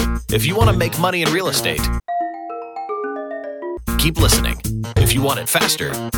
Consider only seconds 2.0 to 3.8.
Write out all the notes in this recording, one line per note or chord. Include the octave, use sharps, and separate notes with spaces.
F5
E4
G5
A#4
A#5
G5
G#4
C#4
D#5
E5
D5
F4